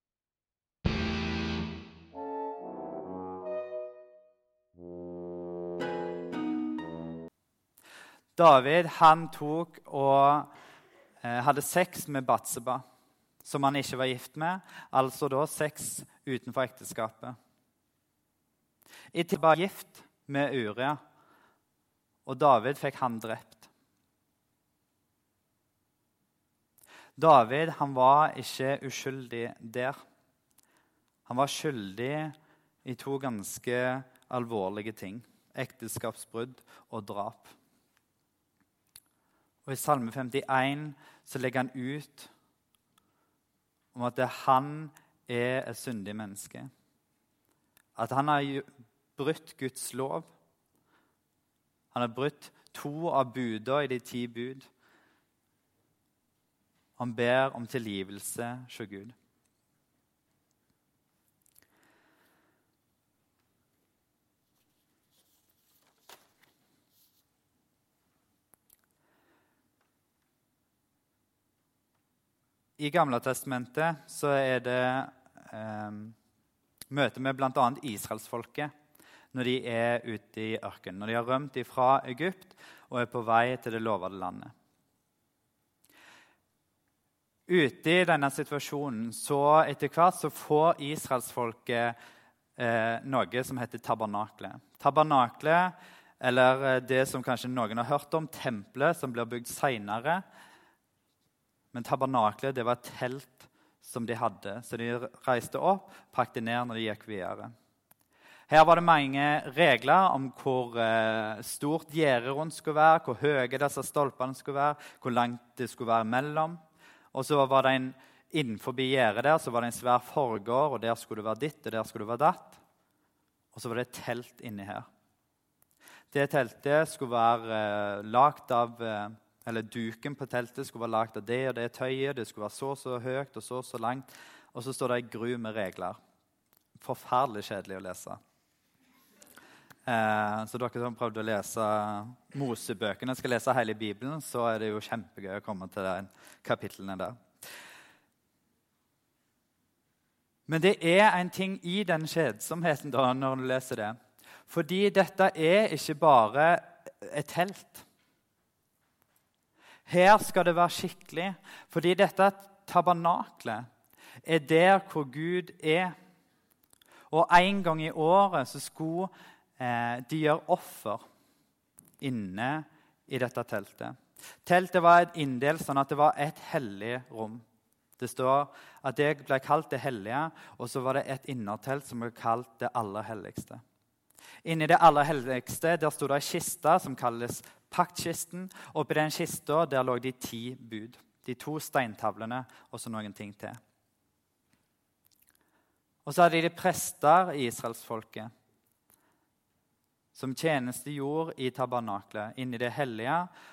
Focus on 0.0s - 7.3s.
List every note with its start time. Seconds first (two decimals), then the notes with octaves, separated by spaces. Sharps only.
0.85 E2 G3 A3 E4
2.14 C#4 A4 D#5 F5 A5
2.61 D#2 C3 F#3 B3 E4
3.03 F#2
3.42 F#4 B4 D#5
4.76 F2
5.80 C4 B4 G#5
6.32 B3 D#4 F#5
6.78 E2 A#5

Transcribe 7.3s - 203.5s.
David han tok og eh, hadde sex med Batseba, som han ikke var gift med, altså da sex utenfor ekteskapet. I tillegg var gift med Uria, og David fikk han drept. David han var ikke uskyldig der. Han var skyldig i to ganske alvorlige ting. Ekteskapsbrudd og drap. Og I Salme 51 så legger han ut om at han er et syndig menneske. At han har brutt Guds lov. Han har brutt to av budene i de ti bud. Han ber om tilgivelse hos Gud. I Gamle testamentet så er det eh, møte med bl.a. israelsfolket når de er ute i ørkenen. Når de har rømt fra Egypt og er på vei til det lovede landet. Ute i denne situasjonen så etter hvert så får israelsfolket eh, noe som heter tabernaklet. Tabernaklet, eller eh, det som kanskje noen har hørt om, tempelet som blir bygd seinere. Men tabernaklet det var et telt som de hadde, så de reiste opp, pakket ned når de gikk videre. Her var det mange regler om hvor eh, stort gjerdet rundt skulle være, hvor høye disse stolpene skulle være, hvor langt det skulle være mellom. Og så var det en, Innenfor gjerdet der så var det en svær forgård, og der skulle det være ditt og der skulle det være datt. og så var det et telt inni her. Det teltet skulle være eh, lagt av eh, eller Duken på teltet skulle være lagd av det og det tøyet. Det skulle være så så høyt og så så langt. Og så står det ei gru med regler. Forferdelig kjedelig å lese. Eh, så dere som prøvde å lese Mosebøkene, skal lese hele Bibelen, så er det jo kjempegøy å komme til de kapitlene der. Men det er en ting i den kjedsomheten da, når du leser det. Fordi dette er ikke bare et telt. Her skal det være skikkelig, fordi dette tabernaklet er der hvor Gud er. Og en gang i året så skulle de gjør offer inne i dette teltet. Teltet var et inndelt sånn at det var et hellig rom. Det står at det ble kalt det hellige, og så var det et innertelt som ble kalt det aller helligste. Inni det aller helligste der sto det ei kiste som kalles paktkisten. Oppi den kista lå de ti bud. De to steintavlene og så noen ting til. Og så hadde de prester i israelsfolket som tjenestegjorde i tabernaklet, inni det hellige.